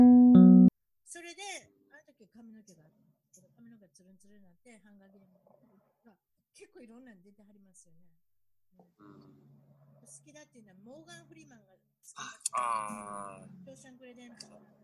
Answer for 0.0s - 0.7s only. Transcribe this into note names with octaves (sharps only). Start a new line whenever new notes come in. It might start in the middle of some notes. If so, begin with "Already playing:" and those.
Already playing: B3
F#3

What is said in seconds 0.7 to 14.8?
それで、あの時髪の毛が髪の毛がツルンツルンになって、ハンガーゲームが結構いろんなの出てはりますよね。うんうん好きだっていうのは、モーガン・フリーマンが好きあだああ、ショーシャンク・レデンプションも